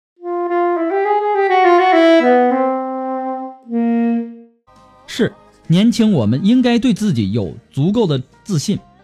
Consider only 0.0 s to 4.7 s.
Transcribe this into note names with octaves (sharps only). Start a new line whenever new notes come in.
F4
F4
E4
G4
G#4
G#4
G4
F#4
F4
F#4
E4
B3
C4
A#3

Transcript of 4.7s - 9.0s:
是年轻，我们应该对自己有足够的自信。